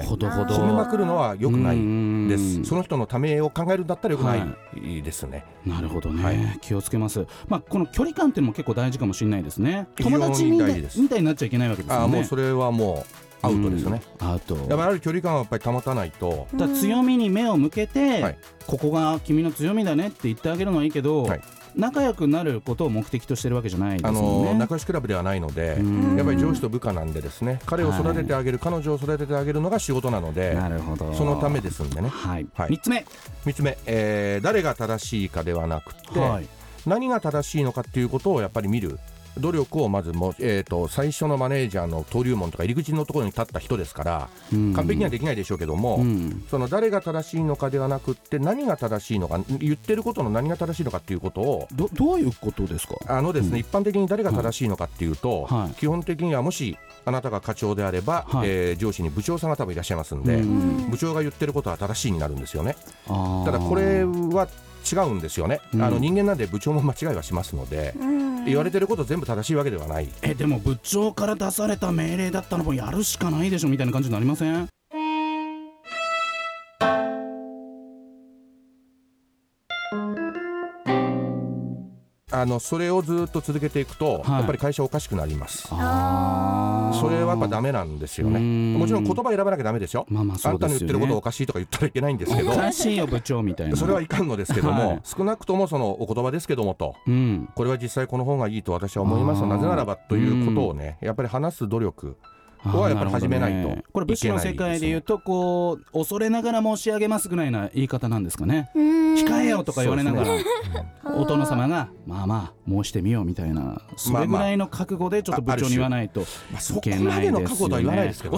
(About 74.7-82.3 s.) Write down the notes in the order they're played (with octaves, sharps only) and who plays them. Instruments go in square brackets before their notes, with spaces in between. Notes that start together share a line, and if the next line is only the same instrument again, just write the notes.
[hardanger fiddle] D#4
[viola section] E5
[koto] A3 C4
[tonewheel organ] F5
G#3
E4
F4
[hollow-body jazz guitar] B1 C4 G4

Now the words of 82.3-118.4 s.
あのそれをずっと続けていくと、はい。やっぱり会社おかしくなります。それはやっぱダメなんですよね。うん。もちろん言葉選ばなきゃダメですよ,、まあまあね。んたの言ってることおかしいとか言ったらいけないんですけど。おかしいよ部長みたいな。それはいかんのですけども、はい。少なくともそのお言葉ですけどもと。うん。これは実際この方がいいと私は思います。なぜならばということをね、やっぱり話す努力はやっぱり始めないと。ねこれ武士の世界で言うとこう恐れながら申し上げますぐらいな言い方なんですかね。控えよとか言われながら、そうでお殿様がまあまあ申してみようみたいなそれぐらいの覚悟でちょっと部長に言わないといまあそこけまないですよでの覚悟とは言わないねですけどね。